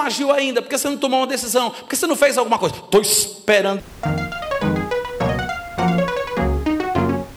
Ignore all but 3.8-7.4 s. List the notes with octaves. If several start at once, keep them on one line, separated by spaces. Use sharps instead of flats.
F2 D#3 A#3 F5
F5
F5
D#5
C#5
F2 D#3 G#3 B4
G#4
B4
B4
C#2 B2 F#3 A#3 C#5
D#5
F#5
F5
F#2 F3 A#3 F#5
F5
C#5
B4
C#5
B4
C#2 C#3 F#3 A#3 G#4
D#4
F#4
F#2 C#3 F#3 A#3 F4
C#4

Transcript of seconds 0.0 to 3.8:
agiu ainda? Por que você não tomou uma decisão? Por que você não fez alguma coisa? Estou esperando